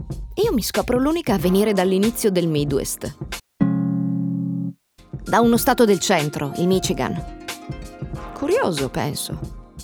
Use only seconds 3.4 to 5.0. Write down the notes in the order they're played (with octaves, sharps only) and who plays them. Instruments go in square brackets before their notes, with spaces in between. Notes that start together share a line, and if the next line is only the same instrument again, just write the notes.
[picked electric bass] C3 F3 G#3 C#4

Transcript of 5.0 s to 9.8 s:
da uno stato del centro, il Michigan. Curioso, penso.